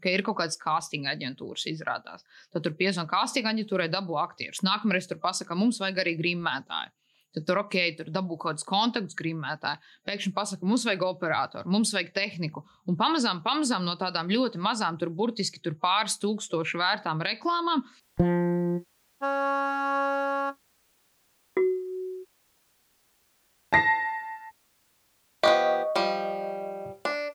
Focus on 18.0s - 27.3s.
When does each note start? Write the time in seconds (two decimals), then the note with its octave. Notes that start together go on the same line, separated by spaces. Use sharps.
18.19 F3
19.22 C#4 C#5
21.57 F#4
23.73 A5 A#6 C7
25.43 F3 B3 G4 D#5 C#6
25.96 F3 G3
27.05 D4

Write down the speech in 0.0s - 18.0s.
Okay, ir kaut kādas casting aģentūras, izrādās. Tad tur piezvanīja casting aģentūrai, dabū aktierus. Nākamreiz tur pasakā, mums vajag arī grimētāju. Tad tur ok, tur dabū kaut kādus kontaktus grimētāji. Pēkšņi pasakā, mums vajag operatoru, mums vajag tehniku. Un pamazām, pamazām no tādām ļoti mazām, tur burtiski tur pāris tūkstošu vērtām reklāmām,